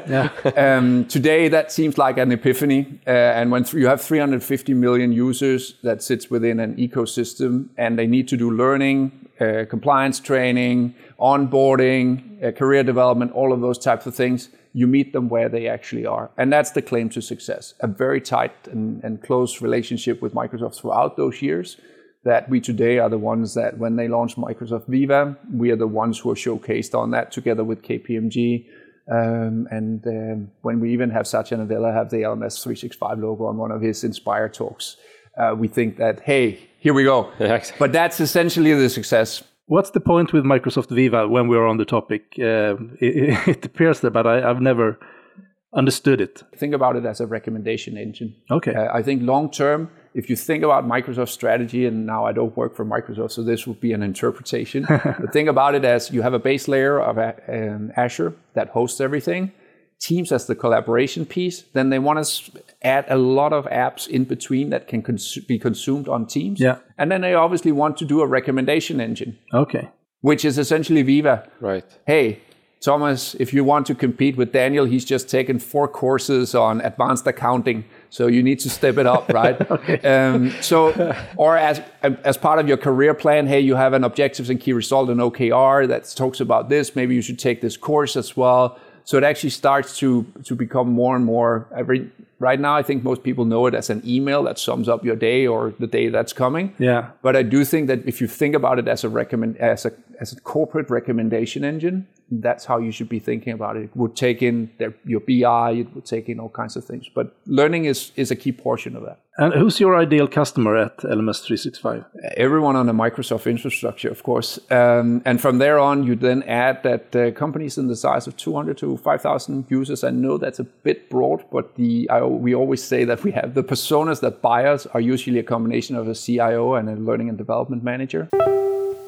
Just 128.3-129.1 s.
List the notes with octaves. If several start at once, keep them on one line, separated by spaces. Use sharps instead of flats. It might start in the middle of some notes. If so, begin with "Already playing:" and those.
G4
E5
G4